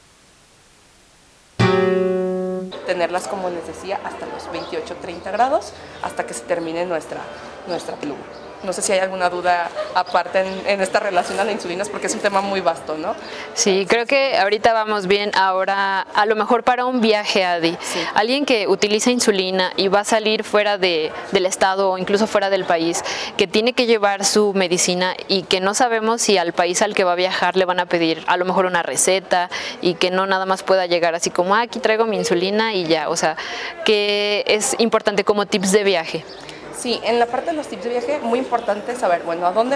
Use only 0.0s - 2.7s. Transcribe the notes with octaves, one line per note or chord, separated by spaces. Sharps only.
F#3 G4